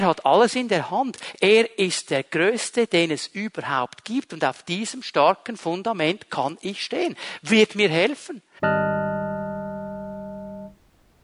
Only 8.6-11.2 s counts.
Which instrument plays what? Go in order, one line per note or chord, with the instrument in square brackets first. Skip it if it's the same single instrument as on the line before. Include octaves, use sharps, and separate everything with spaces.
[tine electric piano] G#1 G3 D#5 A5 F6 F#6